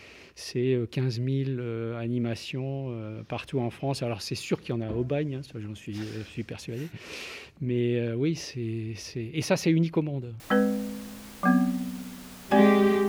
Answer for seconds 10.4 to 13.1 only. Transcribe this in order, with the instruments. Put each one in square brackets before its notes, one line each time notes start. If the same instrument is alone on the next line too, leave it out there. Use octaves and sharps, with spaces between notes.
[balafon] G#3 C4 B4
F#3 B3 C4
[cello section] G#3 G4 [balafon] C4 D5 G#5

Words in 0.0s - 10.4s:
c'est 15 euh, 000 euh, animations euh, partout en France. Alors c'est sûr qu'il y en a au bagne, hein, ça j'en suis, persuadé. Mais oui, c'est, et ça c'est unique au monde.